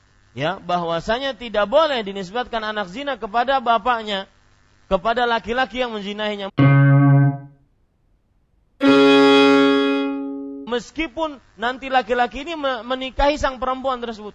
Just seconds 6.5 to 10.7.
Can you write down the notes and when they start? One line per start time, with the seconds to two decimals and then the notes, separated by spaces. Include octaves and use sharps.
6.59 C#3
8.81 C#4 G#4